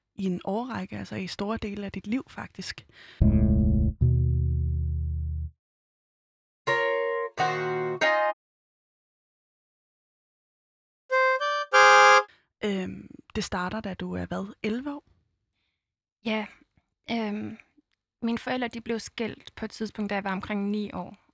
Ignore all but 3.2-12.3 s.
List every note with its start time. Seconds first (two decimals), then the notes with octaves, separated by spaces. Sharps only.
3.21 E1 C#2 A2 G#3
4.01 D#2 B2
6.67 F4 A#4 C#5
7.38 A#2 D#3 F#4 C5
8.01 D#4 F4 D#5 G#5
11.11 C5
11.40 D5 G6
11.73 G#4 C5 G#5 D6 F6 G6